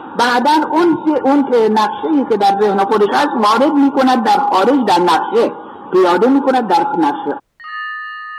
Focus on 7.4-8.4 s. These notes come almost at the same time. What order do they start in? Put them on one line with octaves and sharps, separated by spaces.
A#6 D#6 A6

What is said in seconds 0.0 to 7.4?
بعدا اون اون که نقشه ای که در ذهن خودش هست وارد می‌کند در خارج در نقشه پیاده می‌کند در نقشه.